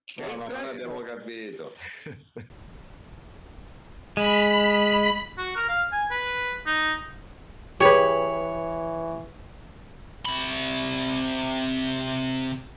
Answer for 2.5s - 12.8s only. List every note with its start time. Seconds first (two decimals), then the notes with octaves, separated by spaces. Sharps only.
4.17 G#3 B5
5.38 F#4
5.56 A#4
5.69 F5
5.92 G#5
6.11 B4
6.67 D#4
7.81 E3 G4 G#4 B4 C#5
10.25 C3 B5